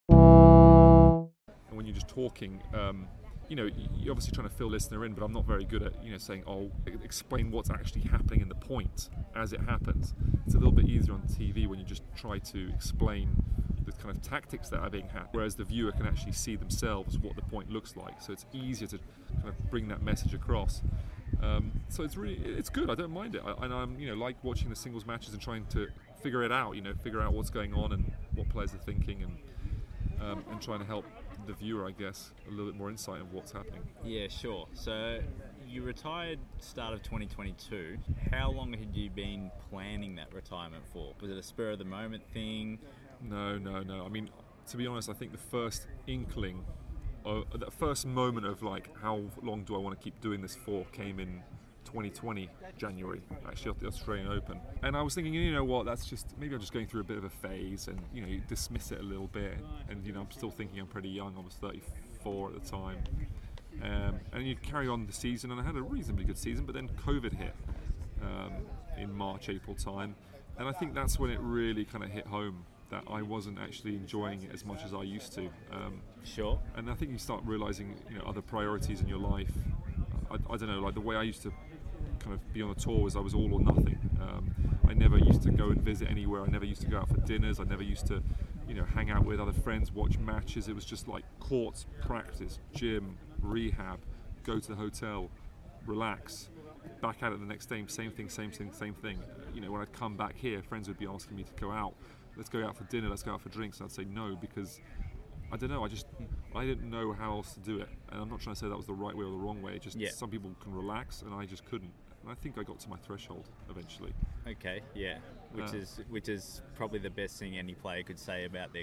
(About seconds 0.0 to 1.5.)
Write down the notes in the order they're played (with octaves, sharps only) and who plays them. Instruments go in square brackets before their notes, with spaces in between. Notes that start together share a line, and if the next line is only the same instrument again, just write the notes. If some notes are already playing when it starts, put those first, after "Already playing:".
[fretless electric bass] C2 [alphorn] E3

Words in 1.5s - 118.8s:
and when you're just talking, um, you know, you're obviously trying to fill listener in, but I'm not very good at, you know, saying, oh, explain what's actually happening in the point as it happens. It's a little bit easier on TV when you just try to explain the kind of tactics that are being had, whereas the viewer can actually see themselves what the point looks like. So it's easier to kind of bring that message across. Um, so it's really it's good. I don't mind it, I, and I'm you know like watching the singles matches and trying to figure it out. You know, figure out what's going on and what players are thinking, and um, and trying to help the viewer, I guess, a little bit more insight of what's happening. Yeah, sure. So, you retired start of 2022. How long had you been planning that retirement for? Was it a spur of the moment thing? No, no, no. I mean, to be honest, I think the first inkling, that first moment of like how long do I want to keep doing this for, came in 2020 January, actually at the Australian Open. And I was thinking, you know what, that's just maybe I'm just going through a bit of a phase, and you know, you dismiss it a little bit. And you know, I'm still thinking I'm pretty young. I was 34 at the time. Um, and you carry on the season, and I had a reasonably good season, but then COVID hit um, in March, April time, and I think that's when it really kind of hit home that I wasn't actually enjoying it as much as I used to. Um, Sure. and I think you start realizing, you know, other priorities in your life. I, I don't know, like the way I used to kind of be on a tour was I was all or nothing. Um, I never used to go and visit anywhere. I never used to go out for dinners. I never used to, you know, hang out with other friends, watch matches. It was just like courts, practice, gym, rehab, go to the hotel, relax, back at it the next day, same thing, same thing, same thing. You know, when I'd come back here, friends would be asking me to go out. Let's go out for dinner. Let's go out for drinks. And I'd say no because I don't know. I just I didn't know how else to do it, and I'm not trying to say that was the right way or the wrong way. Just Yeah. some people can relax, and I just couldn't. And I think I got to my threshold eventually. Okay, yeah. Which Uh, is which is probably the best thing any player could say about their